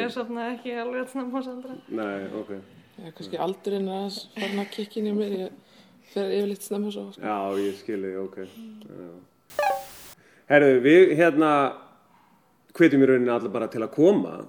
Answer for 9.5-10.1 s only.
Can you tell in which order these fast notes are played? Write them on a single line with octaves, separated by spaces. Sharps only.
D5 G#5 G5 C#5